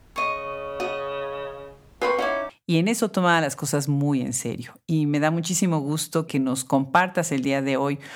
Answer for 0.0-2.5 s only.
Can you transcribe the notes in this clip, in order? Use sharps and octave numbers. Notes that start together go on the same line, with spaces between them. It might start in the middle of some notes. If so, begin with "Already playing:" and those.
C#3 D#5 C#6
F#4 D#5
A#3 C4 B4 C5 B5 C#6
C#4 D#4 E4 F#5 D6